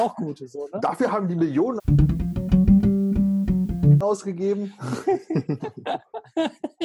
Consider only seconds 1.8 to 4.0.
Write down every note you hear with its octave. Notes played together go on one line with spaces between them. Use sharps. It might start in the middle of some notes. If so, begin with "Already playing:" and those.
D3
D#3
E3
F3
F#3
F#3
G3
G3
G3
F#3
F3
D3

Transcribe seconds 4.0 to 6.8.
ausgegeben.